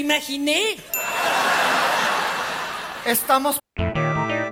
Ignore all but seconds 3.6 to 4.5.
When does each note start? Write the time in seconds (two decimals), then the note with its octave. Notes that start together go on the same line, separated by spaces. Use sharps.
3.79 F2 A2 E5
3.95 A#2 D#3 G4 C#5 E5 D6
4.16 A2 A#5
4.29 D#4 D5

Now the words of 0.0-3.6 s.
imaginé. Estamos